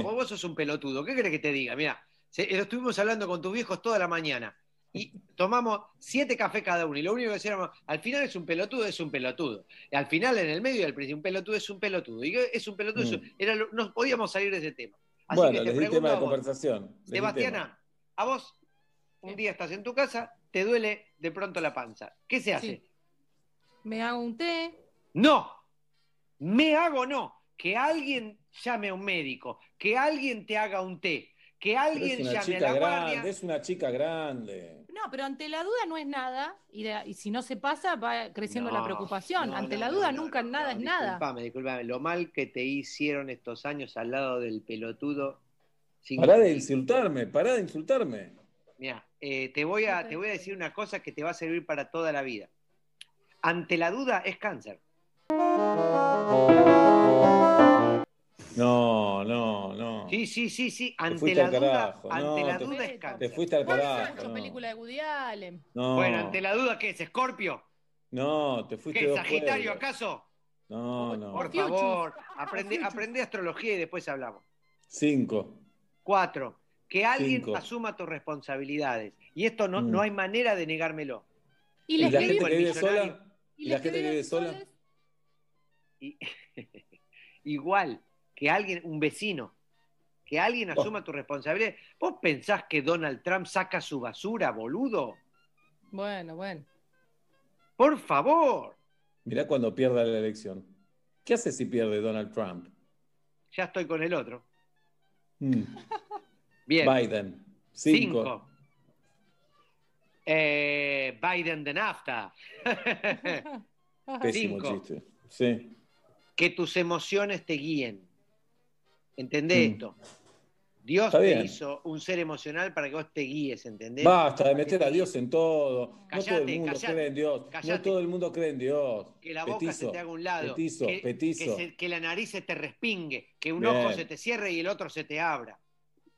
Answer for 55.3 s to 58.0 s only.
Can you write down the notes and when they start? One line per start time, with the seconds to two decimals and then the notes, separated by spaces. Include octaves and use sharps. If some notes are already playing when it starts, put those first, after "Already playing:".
Already playing: D#4
55.38 F4
55.56 G#3
55.75 E3
55.93 C#4
56.11 G#3
56.29 C3
56.49 E3 E4
56.57 F4
56.66 C#4 E4
56.85 G#3
57.03 C3
57.21 G3 C#4
57.40 E4
57.58 C4 D4
57.76 A#2